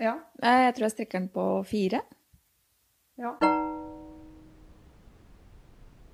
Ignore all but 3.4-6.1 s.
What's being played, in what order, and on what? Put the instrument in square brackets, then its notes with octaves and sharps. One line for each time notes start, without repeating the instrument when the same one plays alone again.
[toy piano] D#4 B4 D5 F#5 A#5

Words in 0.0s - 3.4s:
Ja. Jeg tror jeg strikker den på fire. ja.